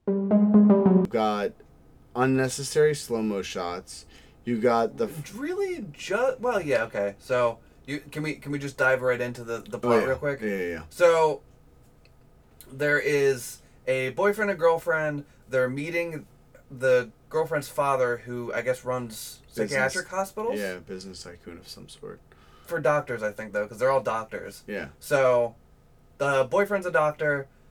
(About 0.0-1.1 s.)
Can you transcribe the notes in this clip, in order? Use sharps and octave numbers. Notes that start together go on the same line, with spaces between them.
G3
G#3
G#3
G3
F#3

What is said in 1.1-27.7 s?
got unnecessary slow mo shots. You got the f- Really, just well, yeah, okay. So, you can we can we just dive right into the the oh, yeah. real quick? Yeah, yeah, yeah. So, there is a boyfriend and girlfriend. They're meeting the girlfriend's father, who I guess runs psychiatric Business. hospitals Yeah, business tycoon of some sort. for doctors, I think, though, because they're all doctors. Yeah. So, the boyfriend's a doctor.